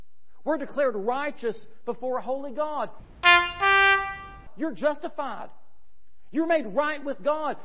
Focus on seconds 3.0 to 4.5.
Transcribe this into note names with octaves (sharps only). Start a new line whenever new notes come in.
F4
G4